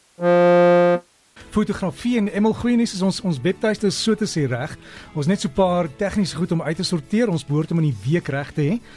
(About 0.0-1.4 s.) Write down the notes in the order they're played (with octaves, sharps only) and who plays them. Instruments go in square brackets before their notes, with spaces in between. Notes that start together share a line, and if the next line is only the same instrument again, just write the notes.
[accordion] F3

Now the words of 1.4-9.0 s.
fotografie en Emil Goeienis is ons ons webtuiste so te sê reg. Ons net so 'n paar tegniese goed om uit te sorteer. Ons behoort om in die week reg te hê.